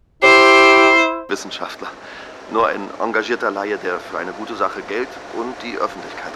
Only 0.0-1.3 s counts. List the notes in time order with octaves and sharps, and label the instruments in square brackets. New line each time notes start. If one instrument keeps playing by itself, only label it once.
[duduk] E4 [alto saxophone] G4 [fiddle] C5 [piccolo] C7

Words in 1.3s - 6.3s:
Wissenschaftler. Nur ein engagierter Laie, der für eine gute Sache Geld und die Öffentlichkeit